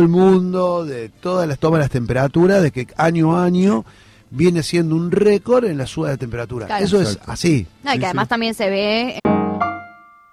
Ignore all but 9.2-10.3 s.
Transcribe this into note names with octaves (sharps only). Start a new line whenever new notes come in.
F#2 D#3 G#3
F5 D6